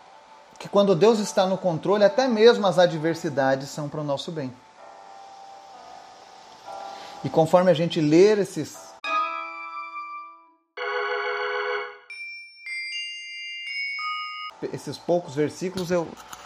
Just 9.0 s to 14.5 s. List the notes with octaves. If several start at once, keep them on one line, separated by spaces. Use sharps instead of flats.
E4 E5 G#5 D6 D#6
G#4 B4 F5 C#6 F#6
D7
C7
F7
C#7
D#6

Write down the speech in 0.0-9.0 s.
que quando Deus está no controle, até mesmo as adversidades são para o nosso bem. E conforme a gente ler esses,